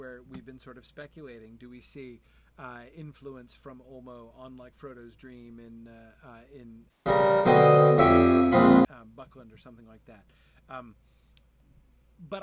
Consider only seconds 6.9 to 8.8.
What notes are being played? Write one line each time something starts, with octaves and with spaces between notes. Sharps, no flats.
C#3 G3 A#4
B2 D3 C5 D#5 G5
F2 G4 C#5 E5 G#5 D6
A#1 G#3 C4 F4 B5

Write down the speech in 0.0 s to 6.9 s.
where we've been sort of speculating. Do we see uh, influence from Ulmo on like Frodo's dream in uh, uh, in